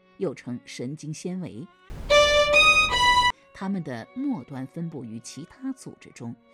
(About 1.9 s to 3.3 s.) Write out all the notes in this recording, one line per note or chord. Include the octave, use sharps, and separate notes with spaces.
D5
D#6
B5